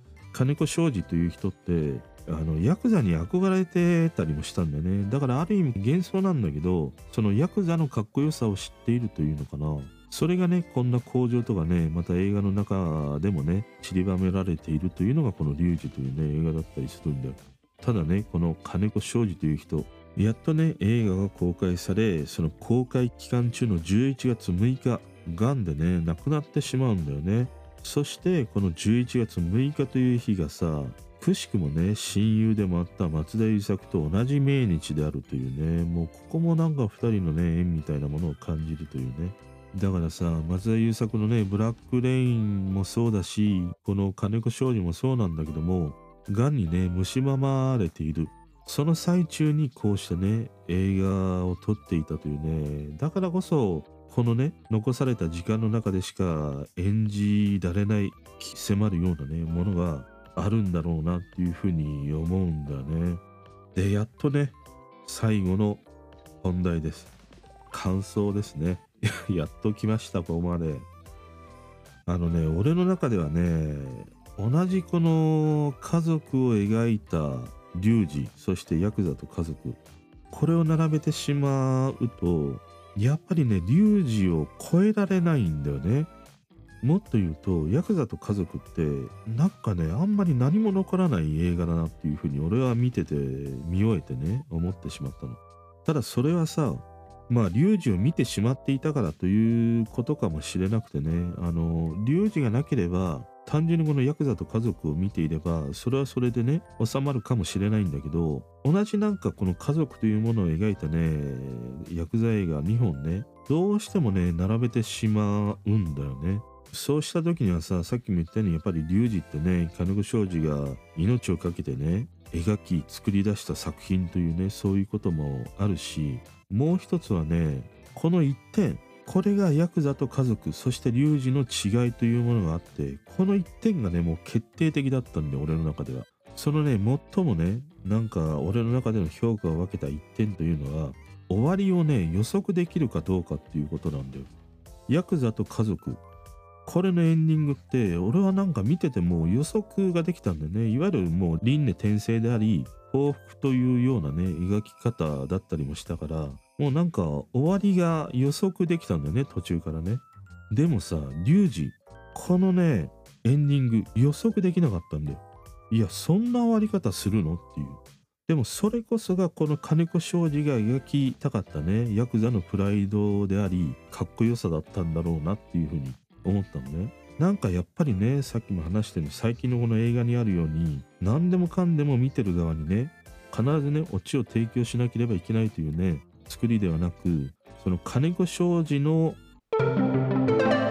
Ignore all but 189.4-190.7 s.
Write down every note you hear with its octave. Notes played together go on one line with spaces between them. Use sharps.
A4
C3 A#4
G3 C4
C3
G3 C4
A2 A4
C5
A3 C4
D5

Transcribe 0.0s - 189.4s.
金子庄司という人って、あの、ヤクザに憧れてたりもしたんだよね。だからある意味幻想なんだけど、そのヤクザのかっこよさを知っているというのかな。それがね、こんな工場とかね、また映画の中でもね、散りばめられているというのがこのリュウジというね、映画だったりするんだよ。ただね、この金子庄司という人、やっとね、映画が公開され、その公開期間中の11月6日、がんでね、亡くなってしまうんだよね。そしてこの11月6日という日がさ くしくもね親友でもあった松田優作と同じ命日であるというねもうここもなんか2人のね縁みたいなものを感じるというね。だからさ松田優作のねブラックレインもそうだしこの金子庄司もそうなんだけどもがんにね蝕まれている。その最中にこうしてね映画を撮っていたというね。だからこそこのね、残された時間の中でしか演じられない迫るようなね、ものがあるんだろうなっていうふうに思うんだね。で、やっとね、最後の本題です。感想ですね。やっと来ました、ここまで。あのね、俺の中ではね、同じこの家族を描いたリュウジ、そしてヤクザと家族、これを並べてしまうと、やっぱりね、リュウジを超えられないんだよね。もっと言うと、ヤクザと家族って、なんかね、あんまり何も残らない映画だなっていうふうに俺は見てて、見終えてね、思ってしまったの。ただそれはさ、まあ、リュウジを見てしまっていたからということかもしれなくてね、あの、リュウジがなければ、単純にこのヤクザと家族を見ていればそれはそれでね収まるかもしれないんだけど同じなんかこの家族というものを描いたね ヤクザ映画2本ねどうしてもね並べてしまうんだよね そうした時にはささっきも言ったようにやっぱりリュウジってね金子庄司が命を懸けてね描き作り出した作品というねそういうこともあるしもう一つはねこの一点これがヤクザと家族そしてリュウジの違いというものがあってこの一点がねもう決定的だったんで俺の中では。そのね最もねなんか俺の中での評価を分けた一点というのは終わりをね予測できるかどうかっていうことなんだよ。ヤクザと家族これのエンディングって俺はなんか見てても予測ができたんだよね。いわゆるもう輪廻転生であり報復というようなね描き方だったりもしたからもうなんか終わりが予測できたんだよね途中からね。でもさリュウジこのねエンディング予測できなかったんだよ。いやそんな終わり方するのっていう。でもそれこそがこの金子庄司が描きたかったねヤクザのプライドでありかっこよさだったんだろうなっていうふうに思ったのね。なんかやっぱりねさっきも話してる最近のこの映画にあるように何でもかんでも見てる側にね必ずねオチを提供しなければいけないというね作りではなくその金子庄司の